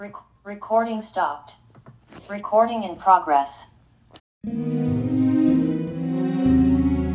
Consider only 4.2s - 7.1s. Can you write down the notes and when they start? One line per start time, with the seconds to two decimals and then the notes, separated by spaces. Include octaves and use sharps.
4.44 D#3 G#3 A#3 B3
4.88 A2 C3 C4 D#4
5.48 E3 A#3 B4
5.87 E3 F#3 C4 F#4
6.45 D#2 C3 F#3 C4 C#4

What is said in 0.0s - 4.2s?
Rec- recording stopped. Recording in progress.